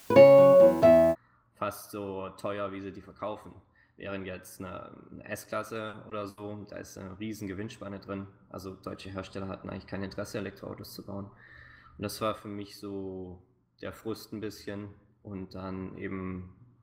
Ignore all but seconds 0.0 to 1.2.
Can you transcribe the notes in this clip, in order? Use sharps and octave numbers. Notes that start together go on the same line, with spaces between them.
B4
C#3 C#5
F#3
E2
E2 E5